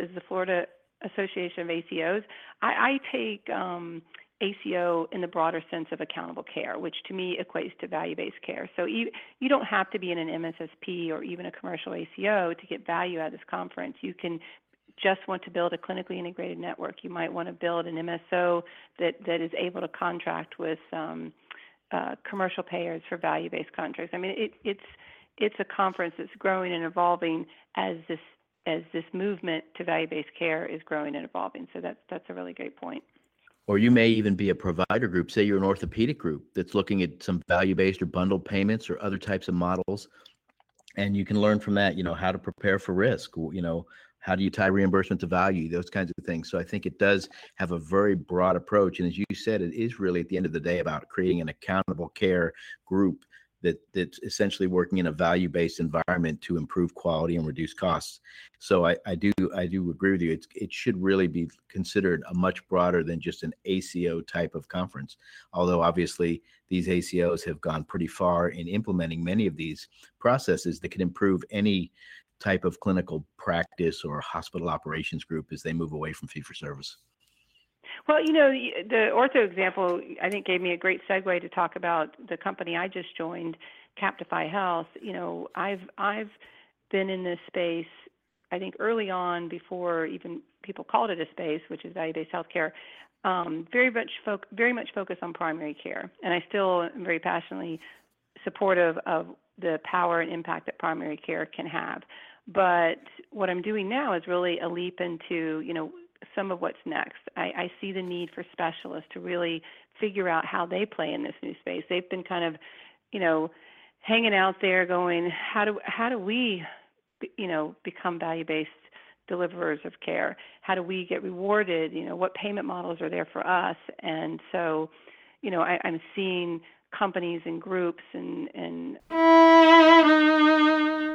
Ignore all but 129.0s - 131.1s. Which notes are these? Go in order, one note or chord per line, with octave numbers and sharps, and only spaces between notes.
E4
D#4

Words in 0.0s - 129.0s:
as the Florida Association of ACOs. I, I take um, ACO in the broader sense of accountable care, which to me equates to value-based care. So you, you don't have to be in an MSSP or even a commercial ACO to get value out of this conference. You can just want to build a clinically integrated network. You might want to build an MSO that, that is able to contract with um, uh, commercial payers for value-based contracts. I mean, it, it's it's a conference that's growing and evolving as this as this movement to value-based care is growing and evolving. So that's that's a really great point. Or you may even be a provider group. Say you're an orthopedic group that's looking at some value-based or bundled payments or other types of models, and you can learn from that. You know how to prepare for risk. You know how do you tie reimbursement to value? Those kinds of things. So I think it does have a very broad approach. And as you said, it is really at the end of the day about creating an accountable care group that that's essentially working in a value-based environment to improve quality and reduce costs. So I, I do I do agree with you. It's it should really be considered a much broader than just an ACO type of conference. Although obviously these ACOs have gone pretty far in implementing many of these processes that can improve any type of clinical practice or hospital operations group as they move away from fee for service. Well, you know, the ortho example I think gave me a great segue to talk about the company I just joined, Captify Health. You know, I've I've been in this space I think early on before even people called it a space, which is value-based healthcare, um, very much fo- very much focused on primary care, and I still am very passionately supportive of the power and impact that primary care can have. But what I'm doing now is really a leap into, you know, some of what's next. I, I see the need for specialists to really figure out how they play in this new space. They've been kind of, you know, hanging out there going, how do how do we, you know, become value-based deliverers of care? How do we get rewarded? You know, what payment models are there for us? And so, you know, I, I'm seeing companies and groups and, and